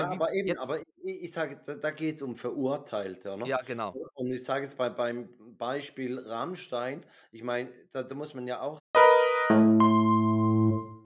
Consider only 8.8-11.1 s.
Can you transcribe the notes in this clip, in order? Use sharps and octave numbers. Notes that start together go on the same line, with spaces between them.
A#4 B4 D#5
A2
C6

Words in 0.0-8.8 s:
aber wie aber eben, jetzt aber i ich sage, da da geht's um Verurteilte, oder? Ja, genau. Und ich sage jetzt bei beim Beispiel Rammstein, ich meine, da da muss man ja auch